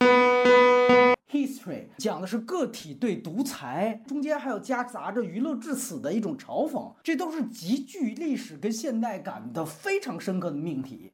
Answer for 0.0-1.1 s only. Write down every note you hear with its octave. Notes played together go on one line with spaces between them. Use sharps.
B3
B3
B3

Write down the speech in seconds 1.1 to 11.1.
History 讲的是个体对独裁，中间还有夹杂着娱乐至死的一种嘲讽，这都是极具历史跟现代感的非常深刻的命题。